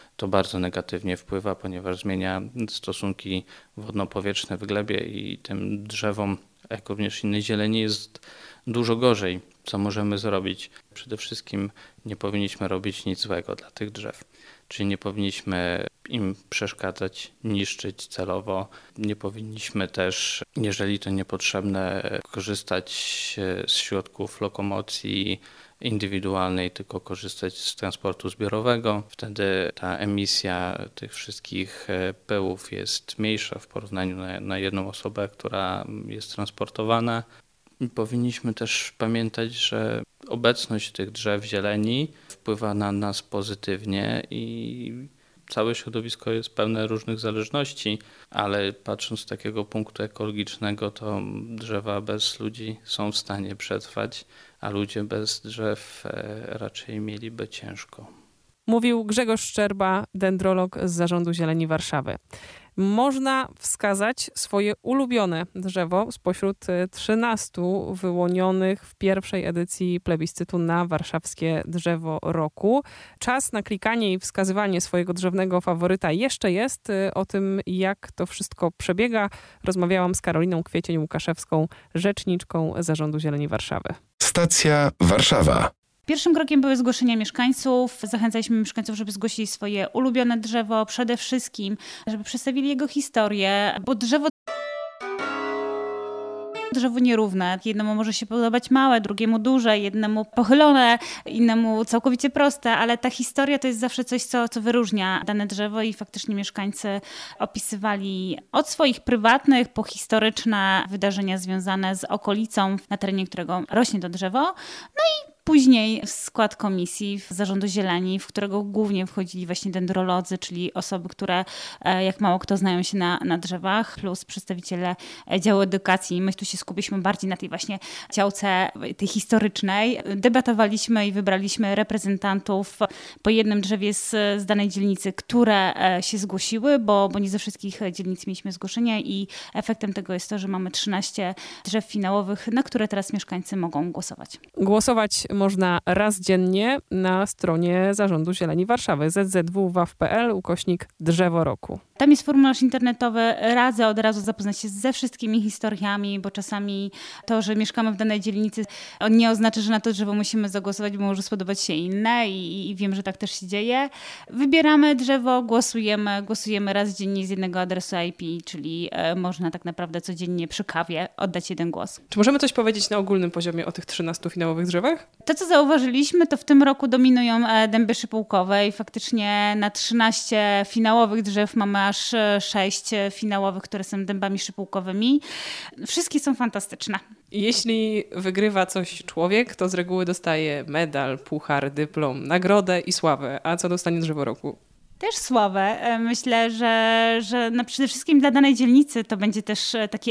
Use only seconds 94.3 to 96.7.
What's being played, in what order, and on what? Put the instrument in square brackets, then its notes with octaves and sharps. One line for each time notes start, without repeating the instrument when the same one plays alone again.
[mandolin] D5 E5
B3 G4
[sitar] G#2 [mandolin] C#4 C#5 E5
[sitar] A4